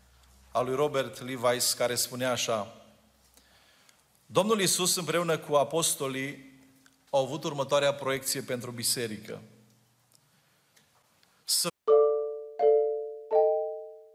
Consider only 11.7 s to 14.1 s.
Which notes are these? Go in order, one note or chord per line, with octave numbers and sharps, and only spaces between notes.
A4 D5 F5 D6
A4 D5 F5
A4 D#5 G5 A5